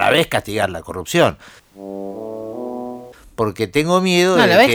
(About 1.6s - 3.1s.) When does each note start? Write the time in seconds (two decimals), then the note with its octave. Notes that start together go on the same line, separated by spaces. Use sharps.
1.74 G2
2.14 A2
2.55 B2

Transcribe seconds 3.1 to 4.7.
Porque tengo miedo No, a de la vez que...